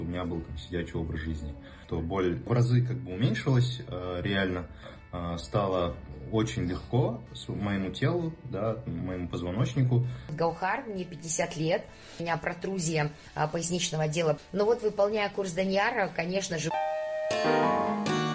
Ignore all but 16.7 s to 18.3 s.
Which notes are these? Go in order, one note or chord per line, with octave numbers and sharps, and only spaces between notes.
D#5 G5 A5
A3 F4
D#3 B3 G4 A#4
E2 G2 E3 G#5 B5 C#6
G#3
D#3 A#3 D4 F#4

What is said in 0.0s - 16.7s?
у меня был там сидячий образ жизни. То боль в разы как бы уменьшилась э, реально, э, стало очень легко моему телу, да, моему позвоночнику. Гаухар, мне 50 лет, у меня протрузия а, поясничного отдела. Но вот выполняя курс Даньяра, конечно же,